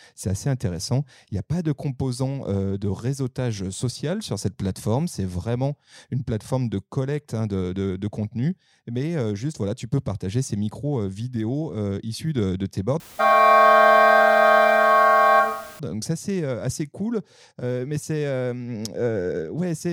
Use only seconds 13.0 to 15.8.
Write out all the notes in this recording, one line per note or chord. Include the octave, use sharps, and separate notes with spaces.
A3 D#5 F5 G5